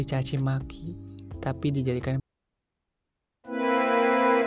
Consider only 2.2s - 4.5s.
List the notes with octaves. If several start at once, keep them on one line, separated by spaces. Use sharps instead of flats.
A#3 C4 E4 B4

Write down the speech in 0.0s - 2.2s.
dicaci maki, tapi dijadikan